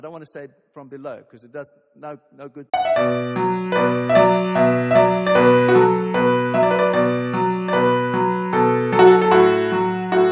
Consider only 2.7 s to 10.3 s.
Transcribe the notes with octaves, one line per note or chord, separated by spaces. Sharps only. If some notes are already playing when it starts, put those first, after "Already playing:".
F#5
E5
B2 D5
F#3
B4
B2 D5
E5
F#3 D5
B2 E5
E5
F#3 D5
D5
B2 B4
F#4
F#3 A4
B2 B4
F#3 E5
D5
B4
D5
B2 D5
F#3
D5
B2 B4
F#3
B2 A4
F#3 A4
F#4
A4
A4
A2 F#4
F#3
A2 F#4